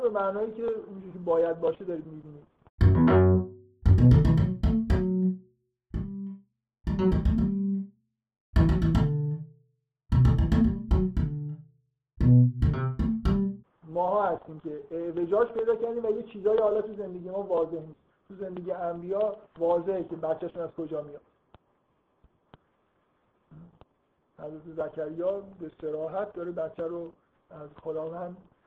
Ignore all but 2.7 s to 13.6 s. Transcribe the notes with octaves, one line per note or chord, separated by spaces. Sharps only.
F#2
E2
F#2
F#2
B2
D3
E3
F#3
A3
F#3
G3
G3
F#3
G3
A3
G3
E3
F#3
E3
D3
C3
D3
E3
A3
G3
F#3
D3
B2
D3
C3
A3
G3